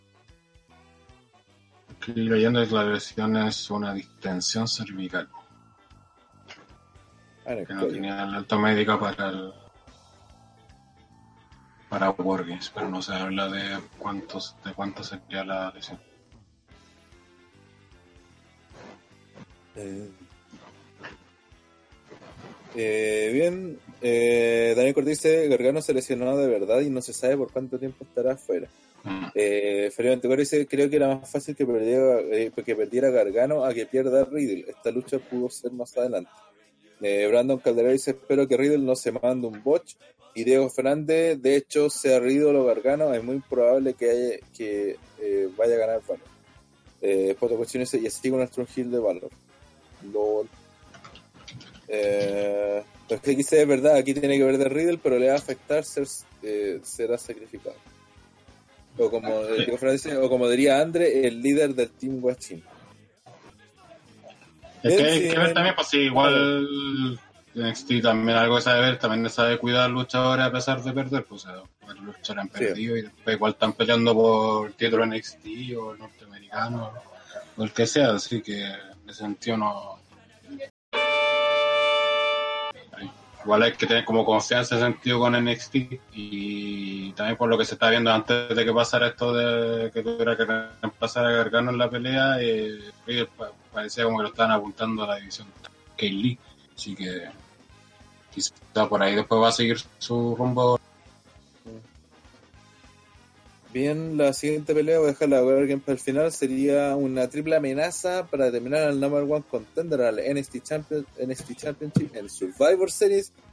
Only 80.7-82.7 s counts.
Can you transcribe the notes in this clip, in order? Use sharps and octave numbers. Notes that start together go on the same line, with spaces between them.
A4 D5